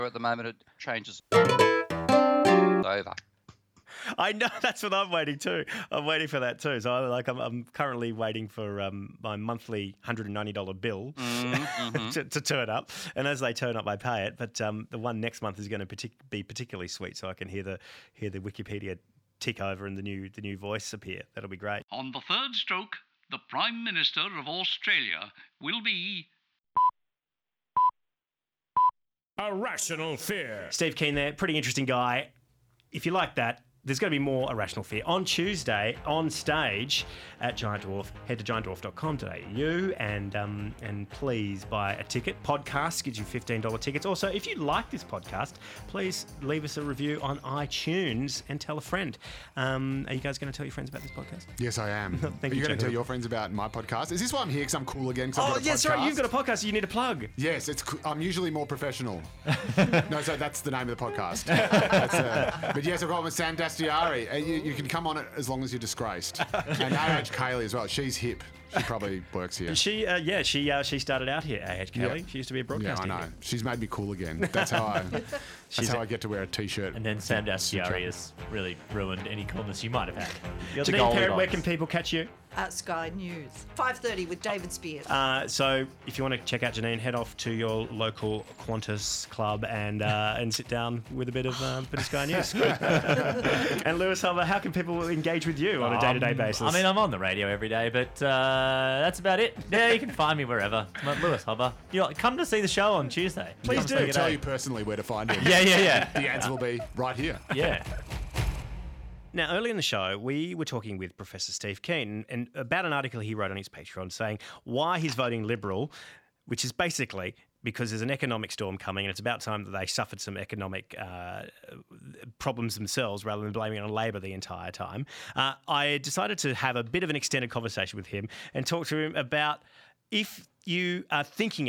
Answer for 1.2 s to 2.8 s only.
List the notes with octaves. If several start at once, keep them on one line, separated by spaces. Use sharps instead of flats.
F3 A#3 E5
C3 B4
E4 A4 B4
E2
C4 D4
F#3 F4 G4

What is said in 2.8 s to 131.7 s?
over. I know that's what I'm waiting too. I'm waiting for that too. So I, like I'm, I'm currently waiting for um, my monthly $190 bill mm-hmm. to, to, turn up, and as they turn up, I pay it. But um, the one next month is going to partic- be particularly sweet, so I can hear the hear the Wikipedia tick over and the new the new voice appear. That'll be great. On the third stroke, the Prime Minister of Australia will be. A rational fear. Steve Keen there, pretty interesting guy. If you like that, there's going to be more Irrational Fear on Tuesday on stage at Giant Dwarf. Head to giantdwarf.com.au and um, and please buy a ticket. Podcast gives you $15 tickets. Also, if you like this podcast, please leave us a review on iTunes and tell a friend. Um, are you guys going to tell your friends about this podcast? Yes, I am. Thank Are you, you going to tell your friends about my podcast? Is this why I'm here? Because I'm cool again. Oh, yes, right. podcast? You've got a podcast So you need a plug. Yes, it's. I'm usually more professional. no, so that's the name of the podcast. That's, uh, but yes, I've got with Sam Dastyari. Uh, you, you can come on it as long as you're disgraced. And AH Kaylee as well. She's hip. She probably works here. She, uh, yeah, she uh, she started out here, AH Kelly. Yeah. She used to be a Yeah, broadcaster. I know. She's made me cool again. That's how I. that's how a- I get to wear a t-shirt. And then Sam Dastyari has really ruined any coolness you might have had. You're the Janine Perrett, where can people catch you? At Sky News. 5.30 with David Speers. Uh, so if you want to check out Janine, head off to your local Qantas club and uh, and sit down with a bit of uh, bit of Sky News. and Lewis Hobba, how can people engage with you on a day to day Um, basis? I mean, I'm on the radio every day, but uh, that's about it. Yeah, you can find me wherever. Lewis Hobba. You know, come to see the show on Tuesday. Please Come do. say good Tell you personally where to find him. Yeah, yeah, yeah. The answer will be right here. Yeah. Now, early in the show, we were talking with Professor Steve Keen and about an article he wrote on his Patreon saying why he's voting Liberal, which is basically because there's an economic storm coming and it's about time that they suffered some economic uh, problems themselves rather than blaming it on Labor the entire time. Uh, I decided to have a bit of an extended conversation with him and talk to him about if you are thinking